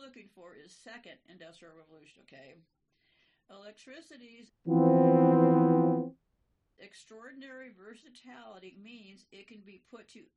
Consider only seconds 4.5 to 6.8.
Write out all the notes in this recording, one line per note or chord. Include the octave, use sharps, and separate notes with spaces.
E3 F3 B3 C4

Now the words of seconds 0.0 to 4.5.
looking for is second industrial revolution, okay? Electricity's